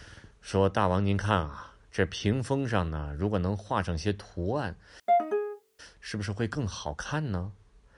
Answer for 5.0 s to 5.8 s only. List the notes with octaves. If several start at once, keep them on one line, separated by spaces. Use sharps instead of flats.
F5
D#4
G#4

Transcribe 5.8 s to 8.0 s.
是不是会更好看呢？